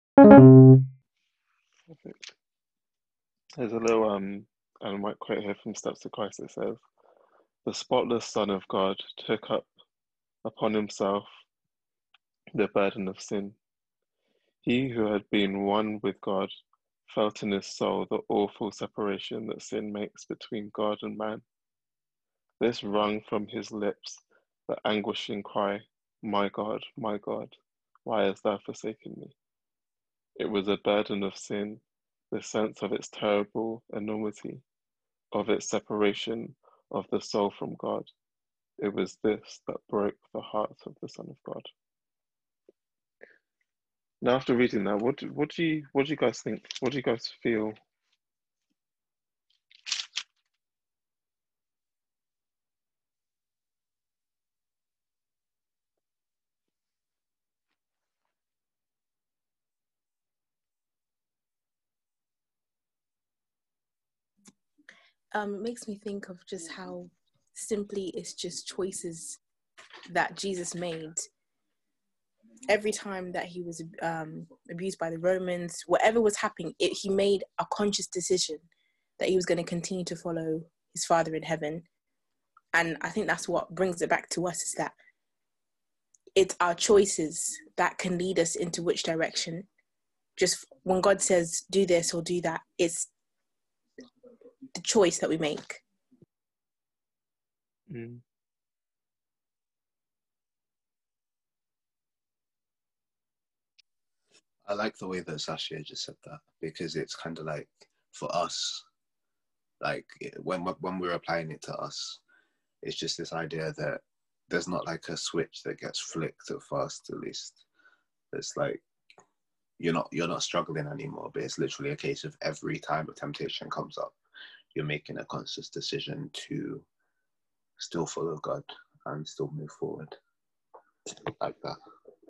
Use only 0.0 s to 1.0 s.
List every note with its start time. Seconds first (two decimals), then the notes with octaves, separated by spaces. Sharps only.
0.18 C#4
0.24 G#3
0.31 C#4
0.37 C3